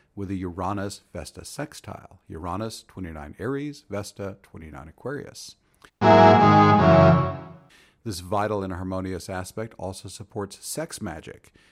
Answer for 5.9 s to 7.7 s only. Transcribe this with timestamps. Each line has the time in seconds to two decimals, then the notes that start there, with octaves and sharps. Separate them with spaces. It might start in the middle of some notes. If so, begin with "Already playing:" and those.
6.01 G#2 F#3 A#3 E4 G#4
6.40 G#2 D#3 G#3
6.78 F#2 C#3 E3